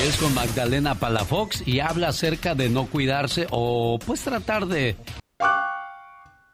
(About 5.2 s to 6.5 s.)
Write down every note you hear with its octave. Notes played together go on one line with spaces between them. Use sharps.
F5 G5 C#6 D6 F#6